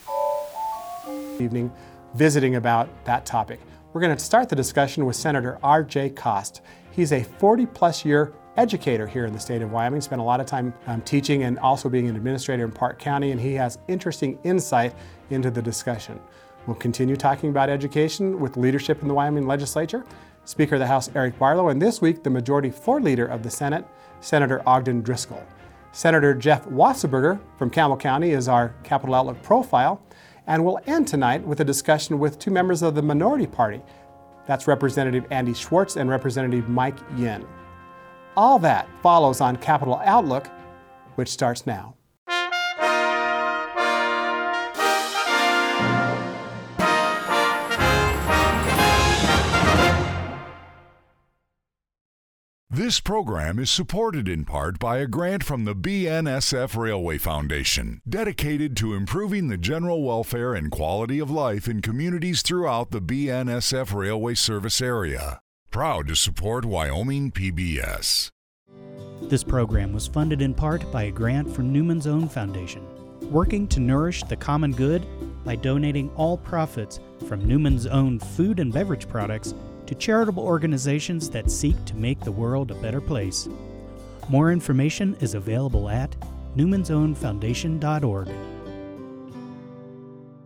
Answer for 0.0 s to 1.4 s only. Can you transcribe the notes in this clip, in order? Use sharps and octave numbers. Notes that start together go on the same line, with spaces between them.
C#5 D5 G5 A5 B5
E5 F#5 G#5 A5
F5 F#5 C#6
D4 C5 G#5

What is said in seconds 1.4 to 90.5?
evening visiting about that topic. We're going to start the discussion with Senator R.J. Kost. He's a 40 plus year educator here in the state of Wyoming, spent a lot of time um, teaching and also being an administrator in Park County, and he has interesting insight into the discussion. We'll continue talking about education with leadership in the Wyoming legislature, Speaker of the House Eric Barlow, and this week the Majority Floor Leader of the Senate, Senator Ogden Driskill. Senator Jeff Wasserburger from Campbell County is our Capital Outlook profile, and we'll end tonight with a discussion with two members of the minority party. That's Representative Andy Schwartz and Representative Mike Yin. All that follows on Capital Outlook, which starts now. This program is supported in part by a grant from the BNSF Railway Foundation, dedicated to improving the general welfare and quality of life in communities throughout the BNSF Railway Service area. Proud to support Wyoming PBS. This program was funded in part by a grant from Newman's Own Foundation, working to nourish the common good by donating all profits from Newman's Own food and beverage products to charitable organizations that seek to make the world a better place. More information is available at newmansownfoundation.org.